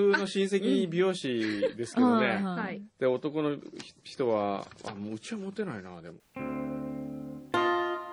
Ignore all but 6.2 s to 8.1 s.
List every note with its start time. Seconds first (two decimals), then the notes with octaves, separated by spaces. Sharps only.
6.36 D2 C4
7.54 F4 D#5 F5 A5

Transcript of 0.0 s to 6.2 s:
の親戚美容師ですけどね。はいはい。で、男の人は、あ、もううちはモテないな、でも。